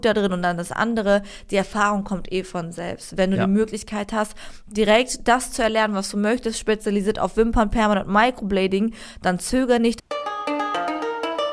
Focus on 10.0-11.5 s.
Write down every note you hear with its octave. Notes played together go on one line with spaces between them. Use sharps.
D5
G#4
D4
G#4
F3
D#4
A#4
E4
D5